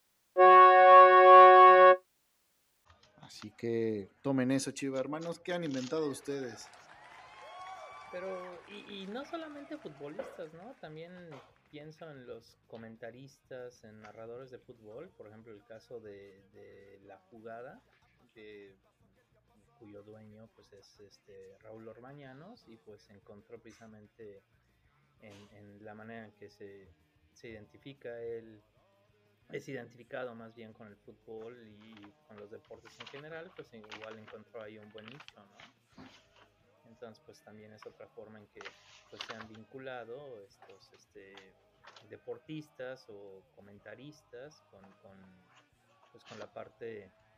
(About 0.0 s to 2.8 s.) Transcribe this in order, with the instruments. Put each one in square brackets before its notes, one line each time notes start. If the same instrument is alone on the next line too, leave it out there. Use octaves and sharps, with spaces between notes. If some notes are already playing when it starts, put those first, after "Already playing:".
[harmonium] F#4 C#5